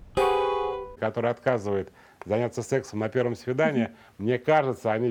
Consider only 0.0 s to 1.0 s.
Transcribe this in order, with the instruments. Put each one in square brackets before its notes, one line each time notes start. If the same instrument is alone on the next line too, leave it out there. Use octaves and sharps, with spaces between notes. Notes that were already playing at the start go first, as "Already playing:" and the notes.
[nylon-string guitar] G4 [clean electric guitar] G#4 [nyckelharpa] B4 [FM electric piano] C5 F#5 C#6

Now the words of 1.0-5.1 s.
которая отказывает заняться сексом на первом свидании, угу. мне кажется, они